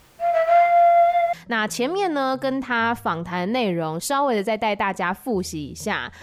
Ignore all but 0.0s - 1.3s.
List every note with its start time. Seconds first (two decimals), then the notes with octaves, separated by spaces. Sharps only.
0.19 F5
0.32 E5
0.45 F5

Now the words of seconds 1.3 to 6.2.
那前面呢跟他访谈内容稍微的再带大家复习一下。